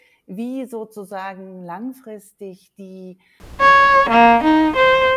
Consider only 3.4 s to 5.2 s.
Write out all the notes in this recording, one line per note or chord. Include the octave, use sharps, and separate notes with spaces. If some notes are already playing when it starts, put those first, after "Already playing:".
C#5
A#3
D#4
C5